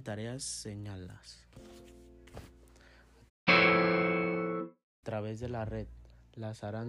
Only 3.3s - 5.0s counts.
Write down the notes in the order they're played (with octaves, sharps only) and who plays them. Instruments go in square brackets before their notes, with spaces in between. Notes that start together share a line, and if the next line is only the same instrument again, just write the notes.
[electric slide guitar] F3 B3 E4 A4 C5 C#5